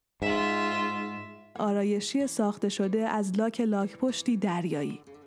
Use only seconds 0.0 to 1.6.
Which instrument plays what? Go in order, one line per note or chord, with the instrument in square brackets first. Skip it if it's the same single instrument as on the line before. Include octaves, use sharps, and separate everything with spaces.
[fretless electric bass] G#2 [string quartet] F4 E5